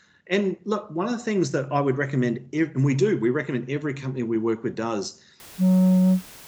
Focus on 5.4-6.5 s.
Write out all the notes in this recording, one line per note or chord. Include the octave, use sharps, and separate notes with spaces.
F#3